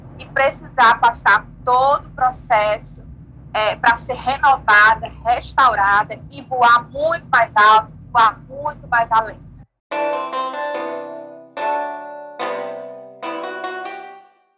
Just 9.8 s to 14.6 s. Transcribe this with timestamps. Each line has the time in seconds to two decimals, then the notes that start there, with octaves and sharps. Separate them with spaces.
9.91 E3 A3 D4
10.13 C4
10.33 C4
10.53 D4
10.74 C3 E3 B3
11.57 D3 F#3 A3 D4
12.39 C3 E3 G3 B3
13.23 C3 E3 G3 B3 E4
13.43 F#4
13.64 F#4
13.85 G4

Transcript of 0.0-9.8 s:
e precisar passar todo o processo é, para ser renovada, restaurada e voar muito mais alto, voar muito mais além.